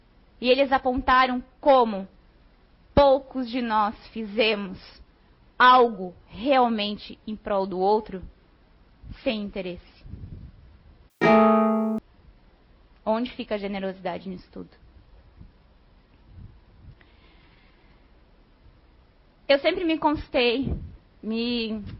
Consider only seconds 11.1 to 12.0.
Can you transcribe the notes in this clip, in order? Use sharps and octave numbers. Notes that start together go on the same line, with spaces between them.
A3 G#4 A#4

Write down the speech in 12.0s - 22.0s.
Onde fica a generosidade nisso tudo? Eu sempre me constei, me